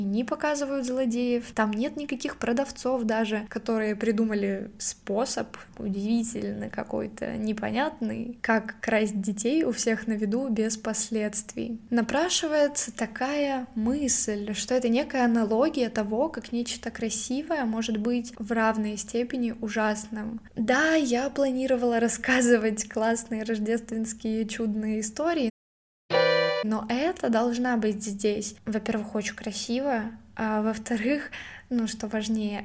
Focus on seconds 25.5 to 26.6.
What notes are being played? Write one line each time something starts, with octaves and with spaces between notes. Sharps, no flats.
E3 B4 C5 D5 G5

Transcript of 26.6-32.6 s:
но это должна быть здесь. Во-первых, очень красиво, а во-вторых, ну, что важнее,